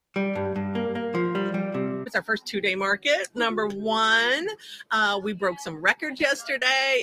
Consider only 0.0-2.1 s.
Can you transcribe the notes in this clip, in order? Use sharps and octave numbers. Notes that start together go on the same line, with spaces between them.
G3
G2
G2
A#3
A#3
F3
G3
G3
C3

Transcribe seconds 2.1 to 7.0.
It's our first two day market. Number one, uh, we broke some records yesterday.